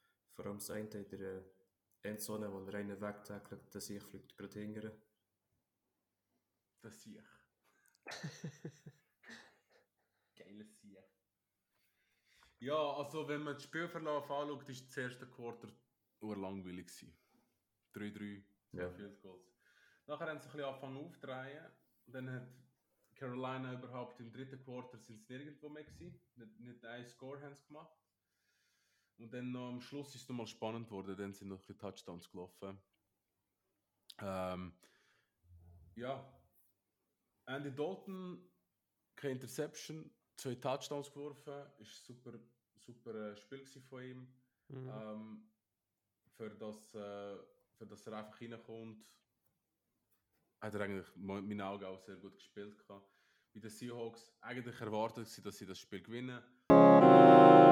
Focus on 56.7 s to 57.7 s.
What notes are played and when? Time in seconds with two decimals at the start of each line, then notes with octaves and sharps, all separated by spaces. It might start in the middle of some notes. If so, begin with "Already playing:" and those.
Already playing: C#3 F3 G#3 C#4
56.99 C3 D#3 F#3 C4 F4